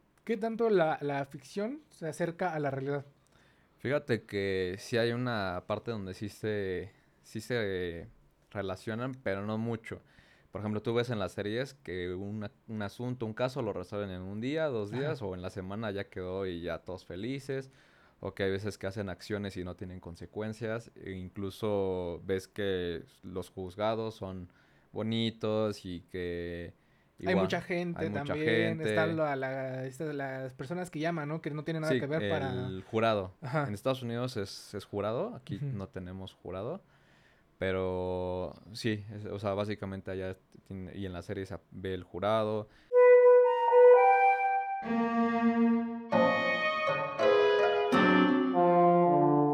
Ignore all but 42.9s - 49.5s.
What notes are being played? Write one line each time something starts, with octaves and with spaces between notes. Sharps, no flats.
B4
B4
A#5
B4
G5
A#3
A#2 F3 C#4 D#5 C#6
D3 C#5
E4 G#4 B4 C5 E5
D#5 F5
F#3 C4 D4 D5
F3
D3